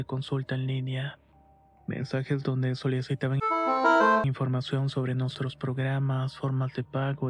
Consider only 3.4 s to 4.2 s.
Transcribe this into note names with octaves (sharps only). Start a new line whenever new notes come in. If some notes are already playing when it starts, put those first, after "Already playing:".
Already playing: A4
E4
C4
E4 A#4
A3 C5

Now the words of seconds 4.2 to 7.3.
información sobre nuestros programas, formas de pago,